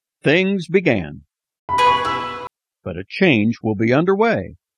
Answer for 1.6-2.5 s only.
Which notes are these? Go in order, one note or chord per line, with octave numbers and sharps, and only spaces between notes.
B5
G#4 B4
C#6
E4 E6